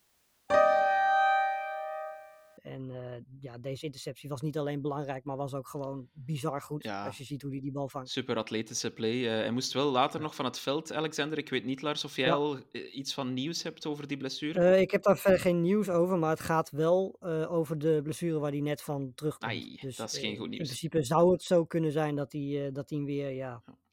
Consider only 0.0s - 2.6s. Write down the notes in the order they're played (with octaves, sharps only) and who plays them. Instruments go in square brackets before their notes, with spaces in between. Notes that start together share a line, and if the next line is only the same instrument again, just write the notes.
[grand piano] D5 D#5 [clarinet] G5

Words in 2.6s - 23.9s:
En eh, ja, deze interceptie was niet alleen belangrijk, maar was ook gewoon bizar goed. Ja. Als je ziet hoe hij die bal vangt. Super atletische play. Eh, hij moest wel later nog van het veld, Alexander. Ik weet niet, Lars, of jij Ja. al eh, iets van nieuws hebt over die blessure. Ik heb daar verder geen nieuws over, maar het gaat wel over de blessure waar hij net van terugkomt. Ai, dus, dat is geen goed In nieuws. principe zou het zo kunnen zijn dat hij, dat hij weer ja,